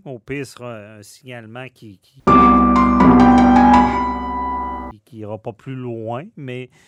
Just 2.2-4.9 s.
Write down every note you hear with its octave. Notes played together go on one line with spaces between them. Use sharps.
C2 B2 G3 D6
C6
C2 B2 G3 B5
G5
G5
G#5
B5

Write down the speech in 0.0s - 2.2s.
Au pire, ce sera un signalement qui